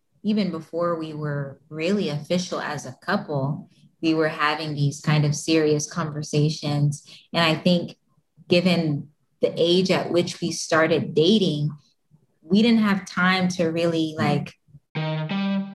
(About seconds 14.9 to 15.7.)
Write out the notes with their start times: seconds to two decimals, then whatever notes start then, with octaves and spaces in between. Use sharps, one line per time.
14.96 D#3
15.31 G3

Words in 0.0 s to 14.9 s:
even before we were really official as a couple, we were having these kind of serious conversations. And I think, given the age at which we started dating, we didn't have time to really like